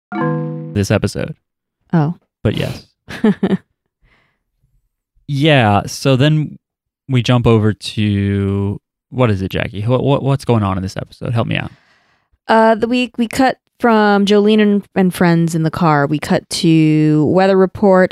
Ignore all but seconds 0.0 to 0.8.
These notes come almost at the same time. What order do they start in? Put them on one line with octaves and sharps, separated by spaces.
G#3 E4 B3 D#3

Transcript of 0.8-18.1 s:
this episode. Oh. But yes. Yeah, so then we jump over to what is it, Jackie? What, what what's going on in this episode? Help me out. Uh, the week we cut from Jolyne and, and friends in the car. We cut to weather report